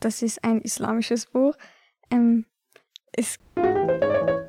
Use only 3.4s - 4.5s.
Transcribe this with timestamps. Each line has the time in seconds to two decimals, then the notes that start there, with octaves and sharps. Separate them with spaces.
3.57 F4
3.63 G#2 F#4
3.75 G4
3.83 E3
3.88 C5
4.01 G#2 C#5
4.10 D5
4.14 C#5
4.21 E3
4.28 C#5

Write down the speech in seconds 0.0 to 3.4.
das ist ein islamisches Buch. Ähm, es